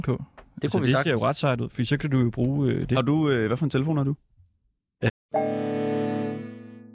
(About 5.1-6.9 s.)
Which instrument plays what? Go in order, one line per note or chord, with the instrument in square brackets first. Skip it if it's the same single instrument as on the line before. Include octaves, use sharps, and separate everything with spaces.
[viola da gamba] A2 B3 [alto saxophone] D3 [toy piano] D#5 G5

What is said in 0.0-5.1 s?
på. Det kunne vi det ser jo ret sejt ud, for så kan du jo bruge øh, det. Har du, øh, hvad for en telefon har du? Øh,